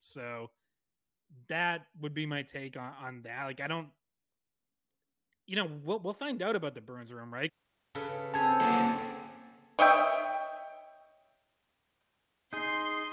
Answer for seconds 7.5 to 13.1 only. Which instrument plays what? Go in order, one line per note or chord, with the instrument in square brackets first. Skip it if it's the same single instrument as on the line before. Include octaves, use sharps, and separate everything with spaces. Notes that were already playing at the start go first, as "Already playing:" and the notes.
[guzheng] C#3 A4 B4
[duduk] C4 [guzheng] C#4 G#4 B4 [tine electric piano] A5 G#6
[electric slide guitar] A#3 A4 C5
[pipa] C#5 D#5 E5 G5
[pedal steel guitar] D#4 G#4 [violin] C6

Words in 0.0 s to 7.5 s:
So that would be my take on, on that. Like i don't you know we'll, we'll find out about the bruins room right?